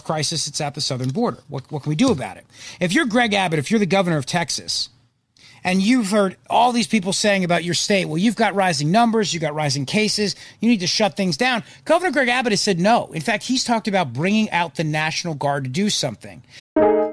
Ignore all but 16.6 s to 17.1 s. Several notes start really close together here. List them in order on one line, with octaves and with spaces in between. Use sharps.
D#4 A3 G#4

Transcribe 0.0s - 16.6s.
crisis that's at the southern border? What, what can we do about it? If you're Greg Abbott, if you're the governor of Texas, And you've heard all these people saying about your state, well, you've got rising numbers, you've got rising cases, you need to shut things down. Governor Greg Abbott has said no. In fact, he's talked about bringing out the National Guard to do something.